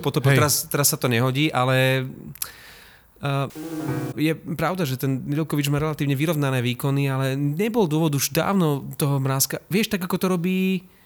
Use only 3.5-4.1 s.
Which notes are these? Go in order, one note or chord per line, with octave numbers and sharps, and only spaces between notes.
D#3
E3
D#3
C#3
B2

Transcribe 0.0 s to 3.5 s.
ho potopil. Teraz, teraz sa to nehodí, ale uh,